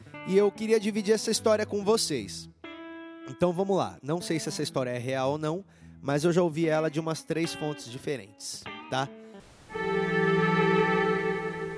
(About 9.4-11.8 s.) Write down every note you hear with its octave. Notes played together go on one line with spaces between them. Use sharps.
E3 F#3 G4 A4